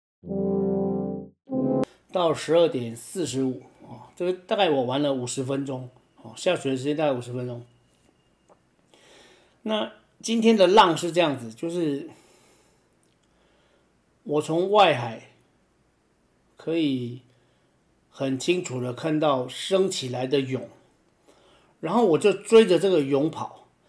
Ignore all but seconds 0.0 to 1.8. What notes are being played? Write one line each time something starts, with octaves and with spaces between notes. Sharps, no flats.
F2 D3 G3 C4
D2 C#3 E3 G#3 C4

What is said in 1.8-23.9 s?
到十二点四十五啊，这个大概我玩了五十分钟，哦，下水的时间大概五十分钟。那今天的浪是这样子，就是。我从外海可以很清楚的看到升起来的涌，然后我就追着这个涌跑，